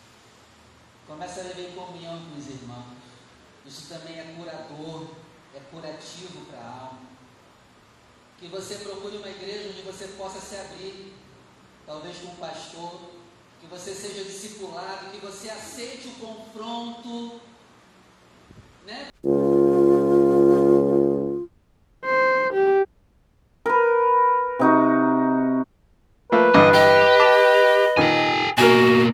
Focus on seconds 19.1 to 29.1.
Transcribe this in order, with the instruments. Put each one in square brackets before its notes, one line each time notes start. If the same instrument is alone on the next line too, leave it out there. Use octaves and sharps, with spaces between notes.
[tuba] C#2 [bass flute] F4
[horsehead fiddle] C5
G4
[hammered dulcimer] A#4 B4
C3 D#4 F#4
[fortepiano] F3 A3 A#3 [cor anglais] B4
[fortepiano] A1 G2 D3 [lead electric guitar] D#5
[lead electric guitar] G4 [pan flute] D#5
[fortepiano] A5 D6
[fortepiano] A#2 D#3 [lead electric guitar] G4 G#5
[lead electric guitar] B2 A#3 [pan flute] F#4 [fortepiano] A#4 G#5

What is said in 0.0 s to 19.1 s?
Comece a viver em comunhão com os irmãos. Isso também é curador, é curativo para a alma que você procure uma igreja onde você possa se abrir, talvez com um pastor, que você seja discipulado, que você aceite o confronto, né?